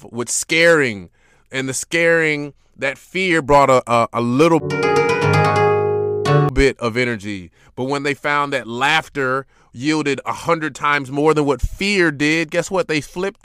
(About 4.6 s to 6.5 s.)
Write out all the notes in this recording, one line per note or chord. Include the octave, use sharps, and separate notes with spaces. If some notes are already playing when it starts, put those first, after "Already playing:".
Already playing: F#2 D3 F#4
A#4
G#4
A#4
B4
G#2 D#3 A#4
G#4
F#4
G#4
D3 F#4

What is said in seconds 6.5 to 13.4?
bit of energy. But when they found that laughter yielded a hundred times more than what fear did, guess what? They flipped